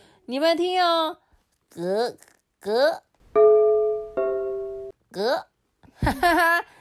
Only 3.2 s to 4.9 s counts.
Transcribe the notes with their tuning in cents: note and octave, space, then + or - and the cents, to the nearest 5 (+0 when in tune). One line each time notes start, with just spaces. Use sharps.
G#4 +45 E5 +25
G4 +0 C5 -10 E5 +0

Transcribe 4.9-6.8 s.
咯，哈哈哈，